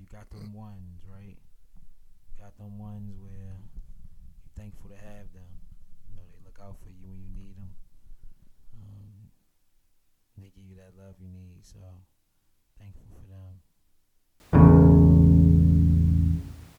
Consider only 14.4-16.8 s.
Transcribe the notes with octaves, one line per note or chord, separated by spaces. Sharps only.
E1 A1 E2 C#3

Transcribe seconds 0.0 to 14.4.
got them ones, right? Got them ones where you're thankful to have them. You know, they look out for you when you need them. Um, they give you that love you need, so thankful for them.